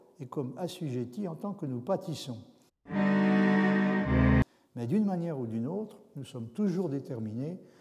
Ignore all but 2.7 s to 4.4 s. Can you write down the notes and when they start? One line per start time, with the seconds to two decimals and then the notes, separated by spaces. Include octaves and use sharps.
2.91 D3 G3 B3 D#4 F#4
4.03 D2 C3 D#3 G#3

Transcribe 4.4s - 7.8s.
Mais d'une manière ou d'une autre, nous sommes toujours déterminés